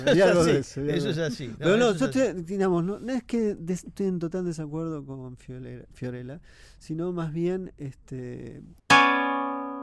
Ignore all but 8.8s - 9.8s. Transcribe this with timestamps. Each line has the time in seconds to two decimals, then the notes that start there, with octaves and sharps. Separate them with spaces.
8.90 B3 C#4 C#5 D5 G#5